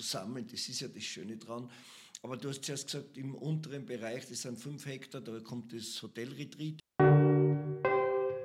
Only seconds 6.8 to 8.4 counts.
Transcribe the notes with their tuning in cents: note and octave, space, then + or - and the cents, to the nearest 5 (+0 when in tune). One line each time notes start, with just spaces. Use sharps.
D3 -10 F#4 +35 A#4 +0
G4 -5 C5 -20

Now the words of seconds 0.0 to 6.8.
sammeln. Das ist ja das Schöne dran. Aber du hast zuerst gesagt, im unteren Bereich, das sind fünf Hektar, da kommt das Hotelretreat,